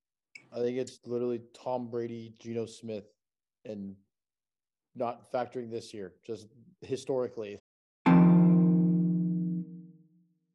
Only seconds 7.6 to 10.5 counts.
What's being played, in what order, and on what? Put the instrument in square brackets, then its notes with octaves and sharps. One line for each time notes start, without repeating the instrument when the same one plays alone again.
[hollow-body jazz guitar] D#3 F3 C4 A5